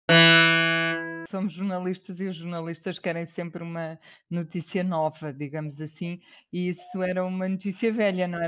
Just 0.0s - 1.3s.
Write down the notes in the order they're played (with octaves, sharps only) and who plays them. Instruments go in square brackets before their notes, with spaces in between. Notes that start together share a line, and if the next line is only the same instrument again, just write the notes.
[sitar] E3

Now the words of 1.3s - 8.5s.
somos jornalistas e os jornalistas querem sempre uma notícia nova, digamos assim, e isso era uma notícia velha, não é?